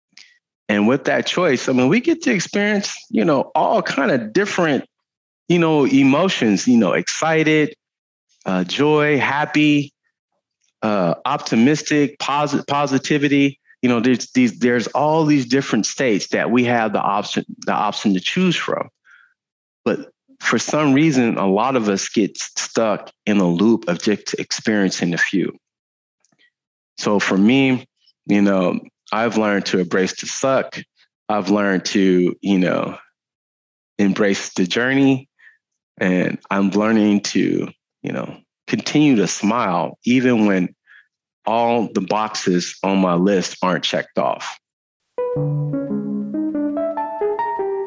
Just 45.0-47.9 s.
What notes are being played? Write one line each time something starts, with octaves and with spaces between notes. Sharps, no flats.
B4
D3
C#4
G#3
D#4
D4
E5
A5
G#4
A#5
G4